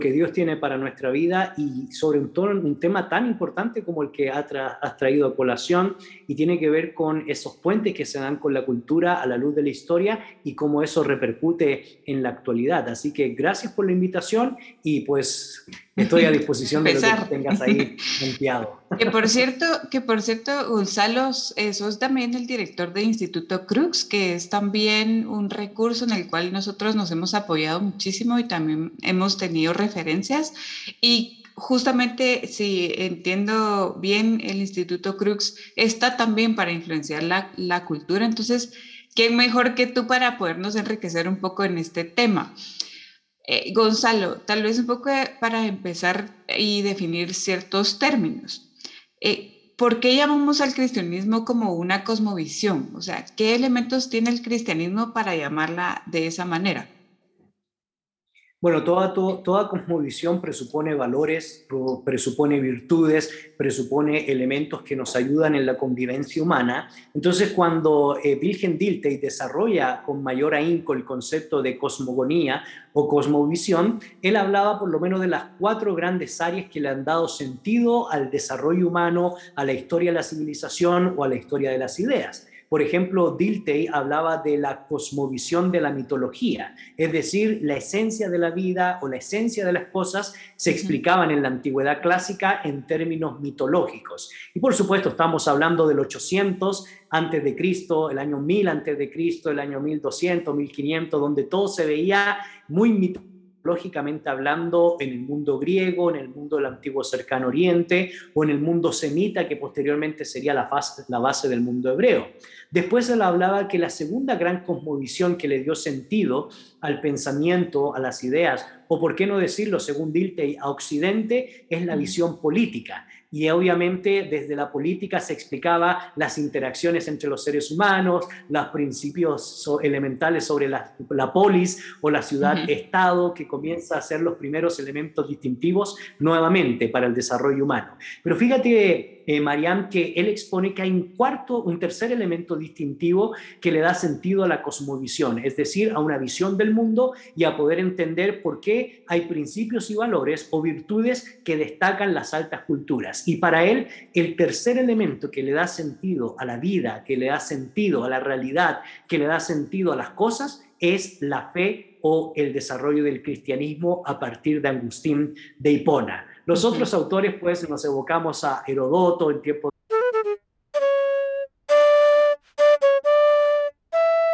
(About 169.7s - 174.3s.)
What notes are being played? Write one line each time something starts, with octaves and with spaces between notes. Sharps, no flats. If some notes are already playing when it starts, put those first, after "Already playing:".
A4
B4
A4
G#4
D5
C#5
D5
D5
C#5
D5
E5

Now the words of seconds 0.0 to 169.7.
que Dios tiene para nuestra vida y sobre un, tema tan importante como el que has, traído a colación y tiene que ver con esos puentes que se dan con la cultura a la luz de la historia y cómo eso repercute en la actualidad. Así que gracias por la invitación y pues estoy a disposición de lo que tengas ahí limpiado. Que por cierto, que por cierto, Gonzalo, eh, sos también el director del Instituto Crux, que es también un recurso en el cual nosotros nos hemos apoyado muchísimo y también hemos tenido referencias. Y justamente, si entiendo bien, el Instituto Crux está también para influenciar la, la cultura. Entonces, ¿qué mejor que tú para podernos enriquecer un poco en este tema? Eh, Gonzalo, tal vez un poco para empezar y definir ciertos términos. Eh, ¿Por qué llamamos al cristianismo como una cosmovisión? O sea, ¿qué elementos tiene el cristianismo para llamarla de esa manera? Bueno, toda, toda, cosmovisión presupone valores, presupone virtudes, presupone elementos que nos ayudan en la convivencia humana. Entonces, cuando eh, Wilhelm desarrolla con mayor ahínco el concepto de cosmogonía o cosmovisión, él hablaba por lo menos de las cuatro grandes áreas que le han dado sentido al desarrollo humano, a la historia de la civilización o a la historia de las ideas. Por ejemplo, Dilthey hablaba de la cosmovisión de la mitología, es decir, la esencia de la vida o la esencia de las cosas se explicaban en la antigüedad clásica en términos mitológicos. Y por supuesto, estamos hablando del 800 antes de Cristo, el año 1000 antes de Cristo, el año 1200, 1500, donde todo se veía muy mitológico lógicamente hablando, en el mundo griego, en el mundo del antiguo cercano oriente o en el mundo semita, que posteriormente sería la, la base del mundo hebreo. Después él hablaba que la segunda gran cosmovisión que le dio sentido al pensamiento, a las ideas, o por qué no decirlo, según Dilthey, a Occidente, es la visión política y obviamente desde la política se explicaba las interacciones entre los seres humanos, los principios elementales sobre la, polis o la ciudad-estado, que comienza a ser los primeros elementos distintivos nuevamente para el desarrollo humano. Pero fíjate eh, Marianne, que él expone que hay un cuarto, un tercer elemento distintivo que le da sentido a la cosmovisión, es decir, a una visión del mundo y a poder entender por qué hay principios y valores o virtudes que destacan las altas culturas. Y para él, el tercer elemento que le da sentido a la vida, que le da sentido a la realidad, que le da sentido a las cosas, es la fe o el desarrollo del cristianismo a partir de Agustín de Hipona. Los otros autores, pues, nos evocamos a Herodoto en tiempo